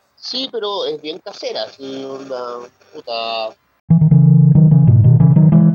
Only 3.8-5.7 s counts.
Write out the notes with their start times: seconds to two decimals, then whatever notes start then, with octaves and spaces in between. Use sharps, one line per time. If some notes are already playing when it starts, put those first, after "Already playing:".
3.90 E3
4.01 D#3
4.11 C#3 E3
4.55 D#3 F#3
4.71 C#3 E3
4.87 G#2 B2
5.04 B2 D#3
5.20 C#3 E3
5.36 D#3 F#3
5.52 E3 G#3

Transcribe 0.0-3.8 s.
Sí, pero es bien casera, sí, una puta.